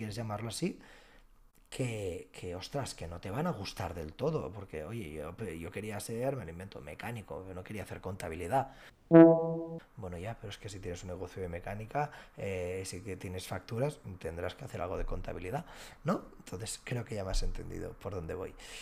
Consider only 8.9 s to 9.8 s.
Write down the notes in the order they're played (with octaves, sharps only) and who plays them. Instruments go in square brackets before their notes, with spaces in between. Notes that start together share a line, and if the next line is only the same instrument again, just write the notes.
[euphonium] E3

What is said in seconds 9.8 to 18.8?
Bueno, ya, pero es que si tienes un negocio de mecánica, eh, si tienes facturas, tendrás que hacer algo de contabilidad, ¿no? Entonces, creo que ya me has entendido por dónde voy.